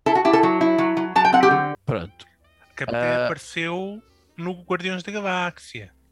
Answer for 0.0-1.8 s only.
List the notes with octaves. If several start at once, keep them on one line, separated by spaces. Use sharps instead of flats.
E4 A4
F#4
E4 G4
A4
F#3
E4
F#3
F#3
F#3 A5
G5
C4 F#5
G4
D3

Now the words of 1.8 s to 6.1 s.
Pronto. Que até Ah. apareceu no Guardiões da Galáxia.